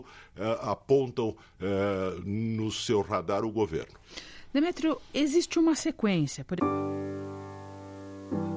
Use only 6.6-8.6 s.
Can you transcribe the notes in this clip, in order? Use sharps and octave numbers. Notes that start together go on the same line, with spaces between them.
G2 D3 G3 D6
G2 E3 G3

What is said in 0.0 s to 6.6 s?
uh, apontam uh, no seu radar o governo. Demetrio, existe uma sequência. Por